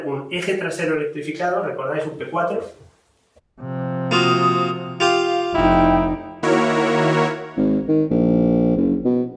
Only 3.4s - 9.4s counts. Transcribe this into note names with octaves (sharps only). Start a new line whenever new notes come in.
C3 F3
A#3 F4 F#4 D#6
F4 G4 F5 D#6
F1 D#4 E4 G5
D#3 A#3 E4 F#4 A#4 C#5
G#1
D#3
A#1
F#1
B2